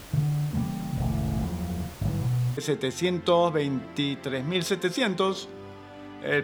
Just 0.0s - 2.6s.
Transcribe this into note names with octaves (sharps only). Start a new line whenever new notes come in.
D3
C#3 E3 G3 A#3
E1 A1 D3
F#1 E2 G2 F3
G1 G#2 E3 F#3
B2